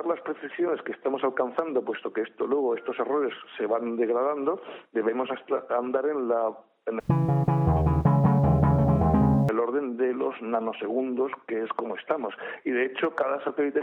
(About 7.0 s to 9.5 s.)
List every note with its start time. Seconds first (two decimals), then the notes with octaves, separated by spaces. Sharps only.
7.09 C#3 E3
7.28 C#3
7.48 C#3 E3
7.67 D#2
7.76 D#3
7.86 C#3 E3
8.05 C#3 E3 G#3
8.24 C#3 F#3 A3
8.43 D#2 E3 G#3
8.62 C#3 E3 G#3
8.78 D#2 A3
8.88 E3 G#3
9.01 D#2
9.14 G#3 C4
9.21 C#3